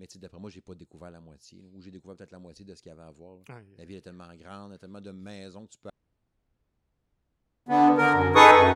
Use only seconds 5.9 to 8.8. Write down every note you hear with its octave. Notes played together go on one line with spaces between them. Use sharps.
D3 B3
D3 A#4
F#2
D#4 G#4 A4 B4 C#6 D#6
F#2